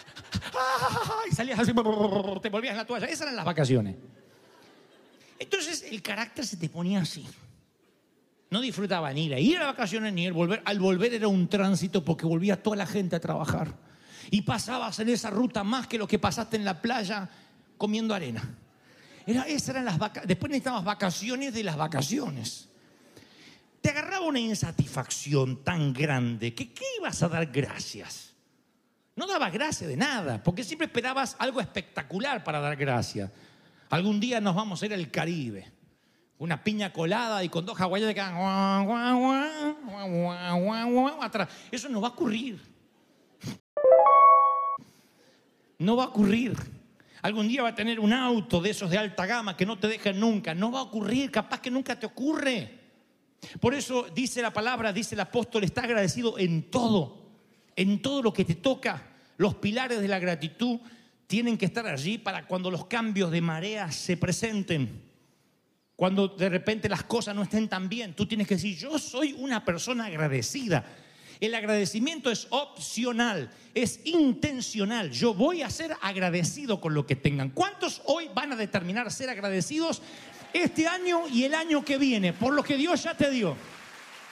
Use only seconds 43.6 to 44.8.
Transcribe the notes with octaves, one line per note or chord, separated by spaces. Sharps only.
D5
C5
E5
G#5
C#6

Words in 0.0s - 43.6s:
y salías así, te volvías la toalla. Esas eran las vacaciones. Entonces el carácter se te ponía así. No disfrutaba ni ir a ir a vacaciones ni el volver. Al volver era un tránsito porque volvía toda la gente a trabajar. Y pasabas en esa ruta más que lo que pasaste en la playa comiendo arena. Era, esas eran las vaca- Después necesitabas vacaciones de las vacaciones. Te agarraba una insatisfacción tan grande que ¿qué ibas a dar gracias? No dabas gracias de nada, porque siempre esperabas algo espectacular para dar gracias. Algún día nos vamos a ir al Caribe. Una piña colada y con dos hawaianas que guau, atrás. Eso no va a ocurrir.